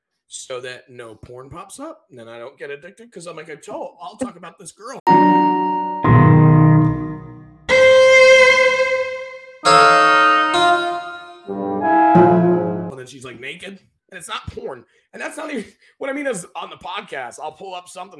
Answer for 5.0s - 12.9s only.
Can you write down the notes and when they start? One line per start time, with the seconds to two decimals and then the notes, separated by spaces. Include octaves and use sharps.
5.07 F#3 D4 F#4 A#5
6.04 B1 B2 D#3 G#4 C6
7.69 C5
9.65 D#4 A4 C#5 F5
10.54 F4
11.47 B1 G2 G3
11.81 E4 F5 G#5
12.15 F3
12.47 G#2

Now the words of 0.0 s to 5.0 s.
so that no porn pops up and then I don't get addicted because I'm like, oh, I'll talk about this girl.